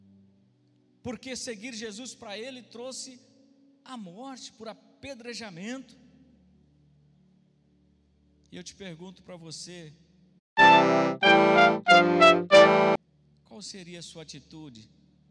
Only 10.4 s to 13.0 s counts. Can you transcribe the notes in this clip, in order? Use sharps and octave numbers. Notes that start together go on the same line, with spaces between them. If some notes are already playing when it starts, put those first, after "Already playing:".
C3 E3 G3 A5
A2 E3 G3 G5
F5
G2 F3 F5
E5
A2 E3 G3 D5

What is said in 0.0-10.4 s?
Porque seguir Jesus para ele trouxe a morte por apedrejamento. E eu te pergunto para você,